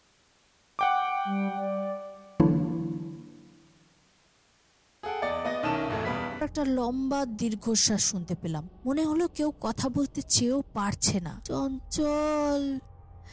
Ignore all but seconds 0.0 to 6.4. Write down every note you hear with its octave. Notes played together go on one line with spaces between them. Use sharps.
F#5 G5 D6
G3
D5
D3 E3 F#3 A#3 D4 E4
G#4 A4 F#5 G5
E2 D5 D#5 A6 C#7
B3 D#5 A#6
B1 D#3 C#4 E4 A5 E7
D1 A1 F#2 E3 A3
E2 B2 G3 B4 F5 B6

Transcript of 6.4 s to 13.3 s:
একটা লম্বা দীর্ঘশ্বাস শুনতে পেলাম। মনে হলো কেউ কথা বলতে চেয়েও পারছে না। চঞ্চল,